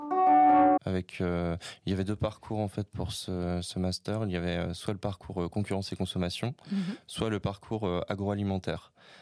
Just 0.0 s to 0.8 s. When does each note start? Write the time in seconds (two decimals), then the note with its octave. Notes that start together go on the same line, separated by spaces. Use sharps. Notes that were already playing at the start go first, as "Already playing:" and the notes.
Already playing: D4
0.11 F#4
0.26 D4
0.49 C#4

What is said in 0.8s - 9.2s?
Avec, euh, il y avait deux parcours en fait pour ce, ce master. Il y avait soit le parcours concurrence et consommation, mhm. soit le parcours agroalimentaire.